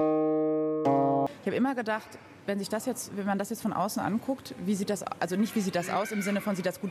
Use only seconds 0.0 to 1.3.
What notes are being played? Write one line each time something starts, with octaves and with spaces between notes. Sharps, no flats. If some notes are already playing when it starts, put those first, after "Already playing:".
Already playing: D#3
C#3